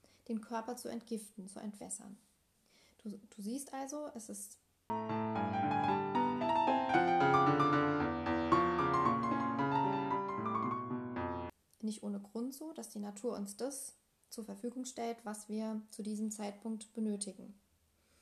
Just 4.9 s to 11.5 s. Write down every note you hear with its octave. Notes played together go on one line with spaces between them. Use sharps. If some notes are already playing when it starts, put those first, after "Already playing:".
Already playing: A2 A3 A#5
A2 A5
G2 G#5
G5
D3
G#5
G#5
G3 A5
B3 A#5
E4 A5
A#5
A5
C4 G#5
G5
F3 F#5
G5
C#3
D6
D3
D6
D3
E2
E2
F3 C#6
C#3 D6
C6
A#2 C#6
C6
C#4
C6
C#3 B5
A5
A#5
G3
A5
G3 B5
C6
A2
D6
C#6
B2 C6
C#6
B2
F2